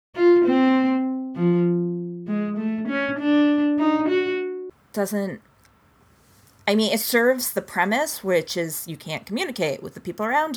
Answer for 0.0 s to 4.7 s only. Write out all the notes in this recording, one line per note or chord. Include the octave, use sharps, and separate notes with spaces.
F4
C4
F3
G#3
A3
C#4
D4
D#4
F#4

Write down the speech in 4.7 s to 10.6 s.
doesn't. I mean, it serves the premise, which is you can't communicate with the people around